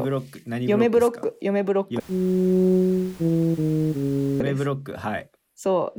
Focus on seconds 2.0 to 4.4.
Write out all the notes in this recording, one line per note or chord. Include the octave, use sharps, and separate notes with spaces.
F#3
E3
D#3
C#3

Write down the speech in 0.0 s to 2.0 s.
何何ブロック何嫁ブロック、嫁ブロックです。